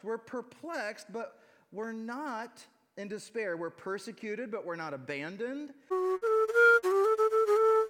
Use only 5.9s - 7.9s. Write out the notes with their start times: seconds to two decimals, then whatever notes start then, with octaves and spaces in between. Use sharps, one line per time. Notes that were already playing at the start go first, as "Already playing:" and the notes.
Already playing: F#4
6.22 A#4
6.27 A4
6.48 A4
6.53 A#4
6.83 F#4
6.91 G4
7.05 A4
7.18 A4
7.31 A4
7.46 G#4
7.56 A4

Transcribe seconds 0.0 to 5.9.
We're perplexed, but we're not in despair. We're persecuted, but we're not abandoned.